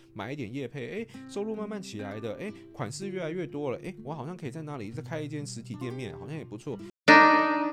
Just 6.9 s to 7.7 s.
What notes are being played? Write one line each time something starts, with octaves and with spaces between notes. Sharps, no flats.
D4 D#4